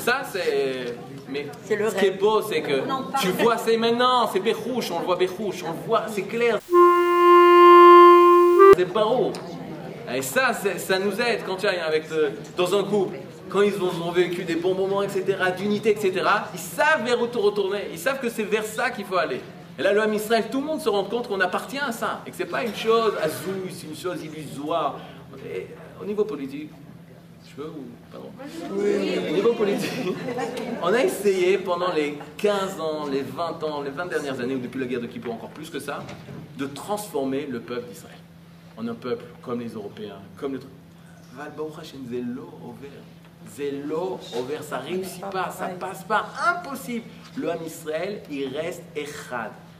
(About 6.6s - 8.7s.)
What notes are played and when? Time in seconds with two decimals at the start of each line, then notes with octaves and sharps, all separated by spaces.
6.71 F4
8.56 G4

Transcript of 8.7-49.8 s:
c'est barreau. Et ça, ça nous aide quand tu es avec, euh, dans un couple, quand ils ont, ont vécu des bons moments, etc., d'unité, etc., ils savent vers où te retourner, ils savent que c'est vers ça qu'il faut aller. Et là, le Ham Israël, tout le monde se rend compte qu'on appartient à ça, et que c'est pas une chose azouille, c'est une chose illusoire. Et, au niveau politique, je peux ou pardon? Au niveau politique, on a essayé pendant les 15 ans, les 20 ans, les 20 dernières années, ou depuis la guerre de Kippour encore plus que ça, de transformer le peuple d'Israël en un peuple comme les Européens, comme over. Zélo over, ça réussit pas, ça passe pas, impossible. Le Ham Israël, il reste Echad,